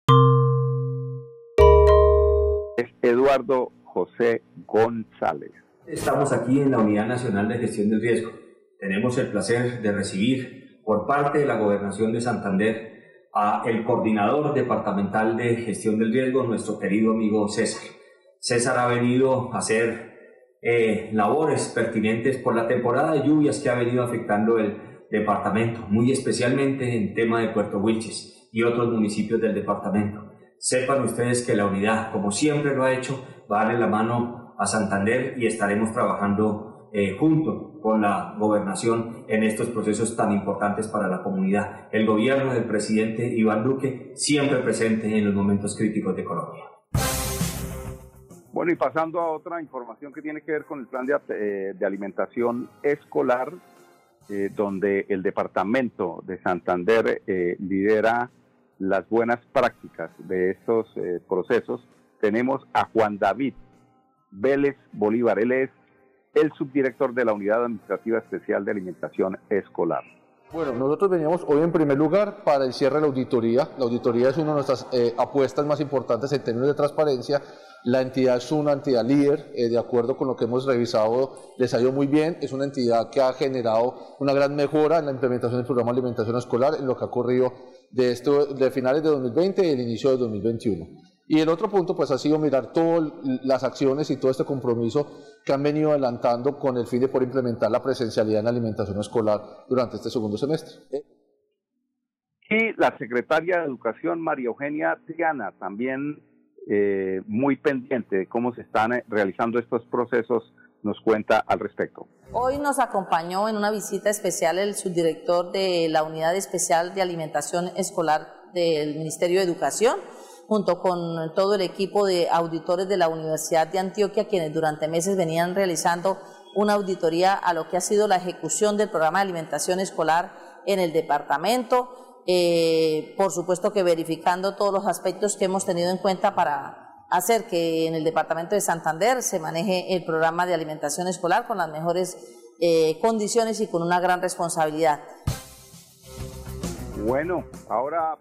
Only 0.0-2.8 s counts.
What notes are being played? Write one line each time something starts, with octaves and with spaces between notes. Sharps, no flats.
C3 A#4 C6 D6
D2 G#4 A#4 D#5 B5
D#5 C6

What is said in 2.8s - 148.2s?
es Eduardo José González. Estamos aquí en la Unidad Nacional de Gestión del Riesgo. Tenemos el placer de recibir por parte de la Gobernación de Santander a el coordinador departamental de gestión del riesgo, nuestro querido amigo César. César ha venido a hacer eh, labores pertinentes por la temporada de lluvias que ha venido afectando el departamento, muy especialmente en tema de Puerto Wilches y otros municipios del departamento. Sepan ustedes que la unidad, como siempre lo ha hecho, va a darle la mano a Santander y estaremos trabajando eh, junto con la gobernación en estos procesos tan importantes para la comunidad. El gobierno del presidente Iván Duque siempre presente en los momentos críticos de Colombia. Bueno, y pasando a otra información que tiene que ver con el plan de, eh, alimentación escolar, eh, donde el departamento de Santander lidera las buenas prácticas de estos eh, procesos, tenemos a Juan David Vélez Bolívar. Él es el subdirector de la Unidad Administrativa Especial de Alimentación Escolar. Bueno, nosotros veníamos hoy en primer lugar para el cierre de la auditoría. La auditoría es una de nuestras eh, apuestas más importantes en términos de transparencia. La entidad es una entidad líder, eh, de acuerdo con lo que hemos revisado, les ha ido muy bien. Es una entidad que ha generado una gran mejora en la implementación del programa de alimentación escolar en lo que ha ocurrido de, de finales de 2020 y el inicio de 2021. Y el otro punto pues ha sido mirar todas las acciones y todo este compromiso que han venido adelantando con el fin de poder implementar la presencialidad en la alimentación escolar durante este segundo semestre. Y la secretaria de Educación, María Eugenia Triana, también eh, muy pendiente de cómo se están eh, realizando estos procesos, nos cuenta al respecto. Hoy nos acompañó en una visita especial el subdirector de la Unidad Especial de Alimentación Escolar del Ministerio de Educación, junto con todo el equipo de auditores de la Universidad de Antioquia, quienes durante meses venían realizando una auditoría a lo que ha sido la ejecución del programa de alimentación escolar en el departamento, eh, por supuesto que verificando todos los aspectos que hemos tenido en cuenta para hacer que en el departamento de Santander se maneje el programa de alimentación escolar con las mejores eh, condiciones y con una gran responsabilidad. Bueno, ahora